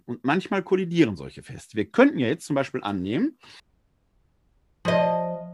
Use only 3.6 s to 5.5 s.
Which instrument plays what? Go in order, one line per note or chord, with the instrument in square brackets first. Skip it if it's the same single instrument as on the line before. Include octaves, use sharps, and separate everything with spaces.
[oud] F3 D#5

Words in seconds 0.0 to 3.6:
Und manchmal kollidieren solche Feste. Wir könnten ja jetzt zum Beispiel annehmen,